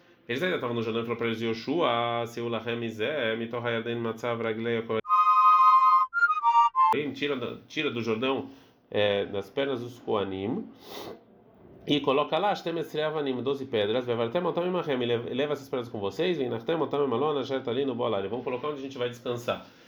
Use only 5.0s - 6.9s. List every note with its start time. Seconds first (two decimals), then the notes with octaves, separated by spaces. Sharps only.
5.06 C6 D#6
6.15 F6
6.28 D#6
6.42 A#5 D6
6.75 A5 C6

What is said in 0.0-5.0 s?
Eles ainda estavam no Jordão e falaram para eles: Yoshua, Seu Lahem Izé, Mitohayaden Matzav Raglei